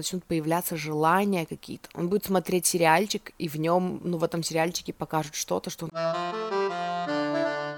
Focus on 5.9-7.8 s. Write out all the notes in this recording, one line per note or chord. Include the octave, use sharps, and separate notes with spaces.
E3 E4
F3 F4
A3 A4
G3 G4
F3 F4
D3 D4
E4
D3 D4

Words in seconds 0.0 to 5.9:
начнут появляться желания какие-то. Он будет смотреть сериальчик, и в нем, ну, в этом сериальчике покажут что-то, что он